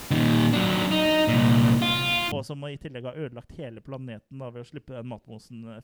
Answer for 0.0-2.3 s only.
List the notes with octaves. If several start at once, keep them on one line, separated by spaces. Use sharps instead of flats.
A#2 D#3
F#3 D4
D#4
C2 A#2
F4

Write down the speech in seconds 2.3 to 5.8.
og som i tillegg har ødelagt hele planeten da, ved å slippe den matmosen eh,